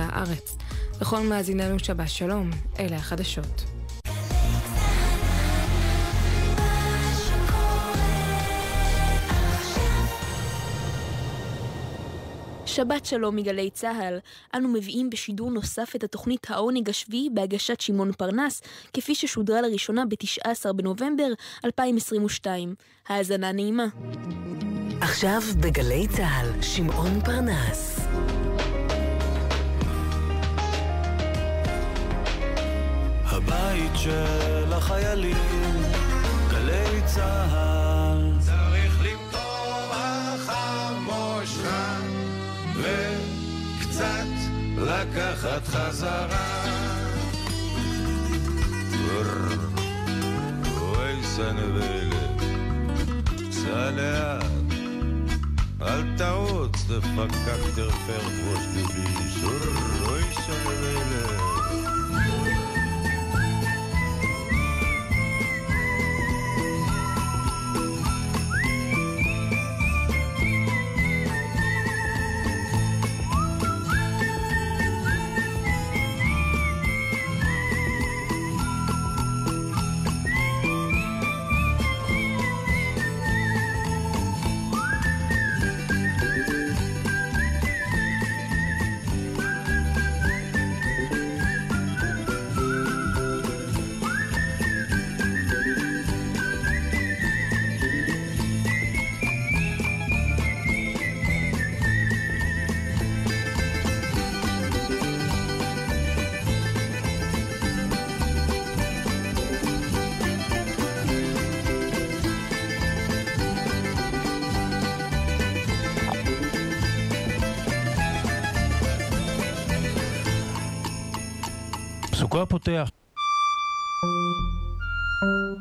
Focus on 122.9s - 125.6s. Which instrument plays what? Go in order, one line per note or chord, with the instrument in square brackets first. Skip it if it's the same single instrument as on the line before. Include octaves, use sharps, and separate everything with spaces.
[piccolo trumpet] D6
D6
[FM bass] F3
E1
[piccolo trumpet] F6
[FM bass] G3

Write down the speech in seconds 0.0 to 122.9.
הארץ. לכל מאזיננו שבת שלום, אלה החדשות. שבת שלום מגלי צה"ל, אנו מביאים בשידור נוסף את התוכנית העונג השביעי בהגשת שמעון פרנס, כפי ששודרה לראשונה ב-19 בנובמבר 2022. האזנה נעימה. עכשיו בגלי צה"ל, שמעון פרנס. הבית של החיילים, גלי צה"ל. צריך למתוח המושכה וקצת לקחת חזרה. אוי סנבלת, סע לאט אל תעוץ, דפקק תרפר ראש גבי, שור אוי סנבלת. הפותח